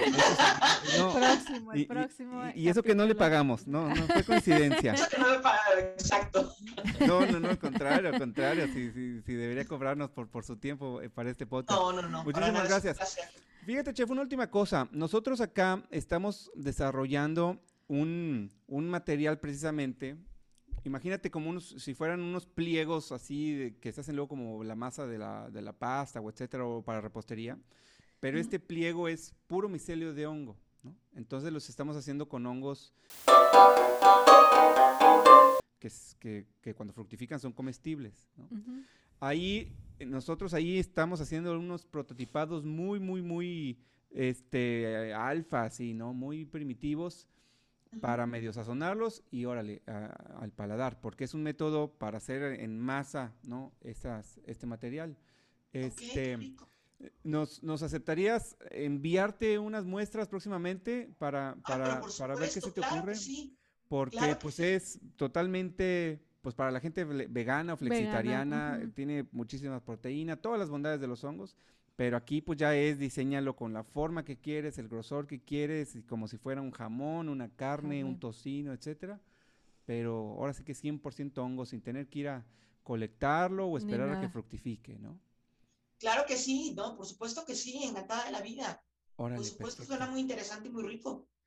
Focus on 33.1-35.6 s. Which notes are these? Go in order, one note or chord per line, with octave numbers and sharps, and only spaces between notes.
B2 D5 E5
G3 B3
B2
G3 B3
C3 C#5 D#5
D#3 G#3 B3
C3
D#3 G#3 B3
C#3 C5 D5